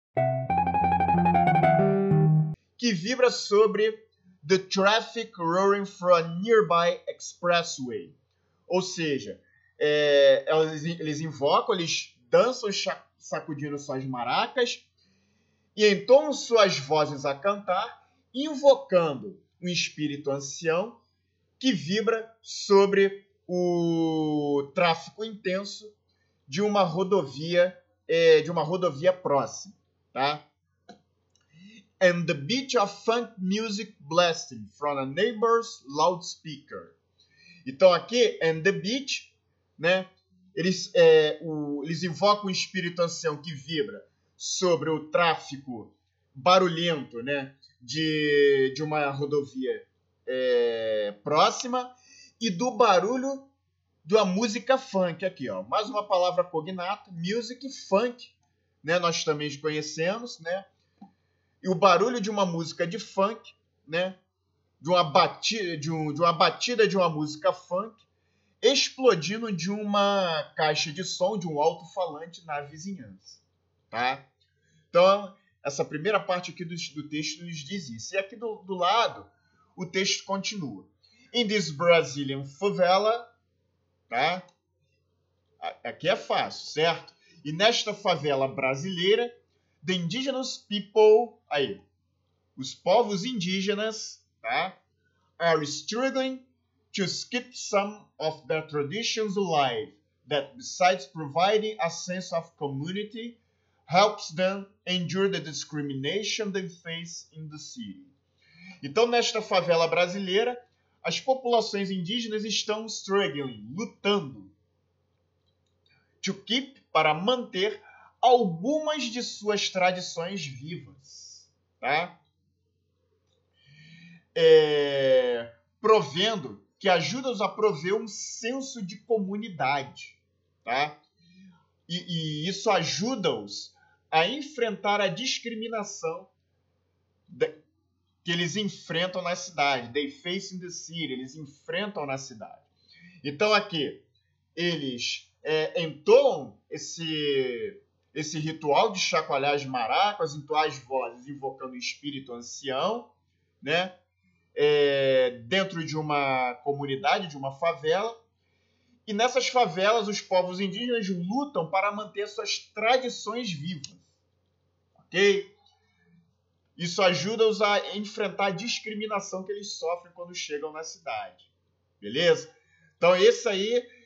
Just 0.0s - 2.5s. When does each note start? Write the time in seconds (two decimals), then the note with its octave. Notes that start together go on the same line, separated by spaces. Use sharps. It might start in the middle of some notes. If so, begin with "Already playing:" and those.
0.17 C3 E5 F#5
0.49 F2 G5
0.58 G#5
0.67 G5
0.74 G#5
0.81 F2 G5
0.92 G#5
1.00 G5
1.08 G#5
1.14 F3 G5
1.25 G#5
1.34 F5 G5
1.46 D#3 F#5
1.55 G5
1.63 E5 F#5
1.79 G3
2.11 D#3